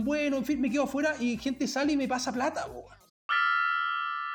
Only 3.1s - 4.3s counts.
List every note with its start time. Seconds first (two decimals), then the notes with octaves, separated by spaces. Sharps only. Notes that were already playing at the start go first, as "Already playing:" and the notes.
3.29 D6 E6 F6 A6 B6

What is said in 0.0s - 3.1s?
bueno, en fin, me quedo afuera y gente sale y me pasa plata, weón.